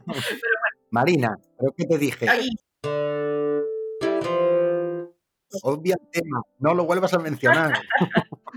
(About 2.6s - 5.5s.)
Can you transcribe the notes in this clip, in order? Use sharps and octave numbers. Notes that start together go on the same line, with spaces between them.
D3
G3 E4 G4
E3 F3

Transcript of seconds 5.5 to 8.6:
obvia el tema, no lo vuelvas a mencionar.